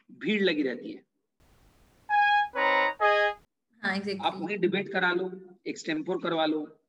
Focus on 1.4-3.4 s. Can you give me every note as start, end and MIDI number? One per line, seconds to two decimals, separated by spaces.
2.09 2.41 80
2.55 2.87 60
2.55 2.87 63
2.55 2.87 71
2.55 2.87 73
2.55 2.87 82
2.55 2.87 84
3.01 3.27 68
3.01 3.27 75
3.01 3.27 80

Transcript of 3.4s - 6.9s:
हाँ, exactly. आप वहीं डिबेट करा लो एक्सटेम्पोर करवा लो